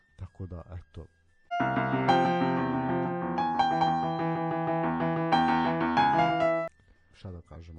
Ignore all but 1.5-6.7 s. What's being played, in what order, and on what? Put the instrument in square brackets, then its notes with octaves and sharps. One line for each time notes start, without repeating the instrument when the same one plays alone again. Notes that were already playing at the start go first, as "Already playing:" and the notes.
Already playing: [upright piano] F5
C2
C2
C3
F3 G5
F3
C3
E2
C3
F3
F3
E2
E2 G#5
E2
G5
E3
G5
E2
E3
E3
E3
E3
E3
E2
E3
E3
E2 G5
E2
E3
E2
C#2 G#5
E3
F5
E3
E5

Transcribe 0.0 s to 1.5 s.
tako da, eto,